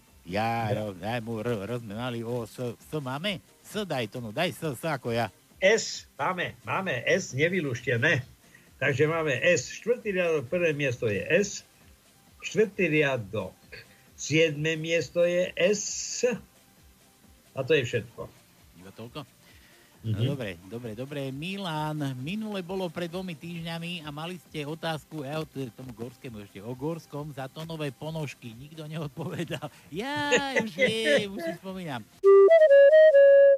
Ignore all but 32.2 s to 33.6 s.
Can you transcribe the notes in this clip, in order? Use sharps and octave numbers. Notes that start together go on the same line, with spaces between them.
G4
E5
D#5
C#5
D#5
C#5